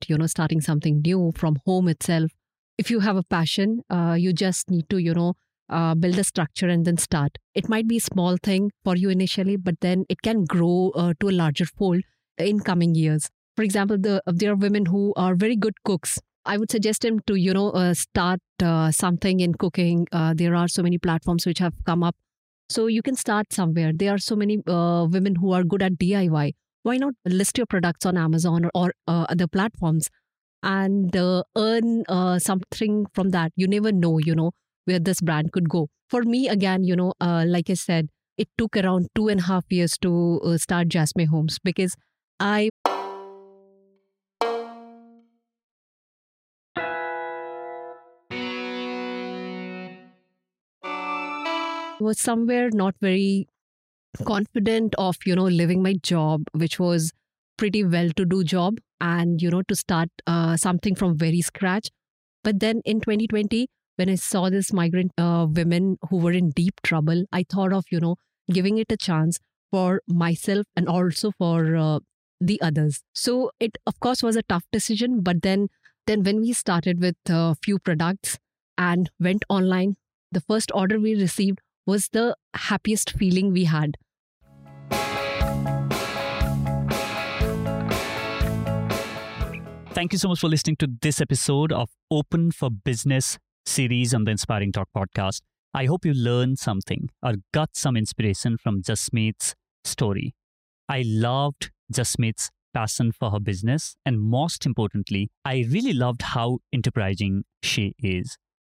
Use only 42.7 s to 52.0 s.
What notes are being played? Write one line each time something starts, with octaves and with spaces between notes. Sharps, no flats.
G3
A#3
F4 B4 E5 G#5
F#3 B3
F#3 D4 D6 E6
E4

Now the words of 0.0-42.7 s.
you know, starting something new from home itself. If you have a passion, uh, you just need to, you know, uh, build a structure and then start. It might be a small thing for you initially, but then it can grow uh, to a larger fold in coming years. For example, the, there are women who are very good cooks. I would suggest them to, you know, uh, start uh, something in cooking. Uh, there are so many platforms which have come up. So you can start somewhere. There are so many women who are good at DIY why not list your products on Amazon or, or uh, other platforms and uh, earn uh, something from that? You never know, you know, where this brand could go. For me, again, you know, uh, like I said, it took around two and a half years to uh, start Jasmey Homes because I